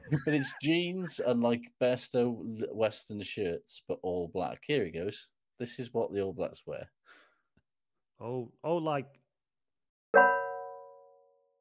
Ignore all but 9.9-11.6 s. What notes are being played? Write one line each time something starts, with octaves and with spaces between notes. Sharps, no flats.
A#4 C#5 F#5 B5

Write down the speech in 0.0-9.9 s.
but it's jeans and like Besto Western shirts, but all black. Here he goes. This is what the All Blacks wear. Oh, oh, like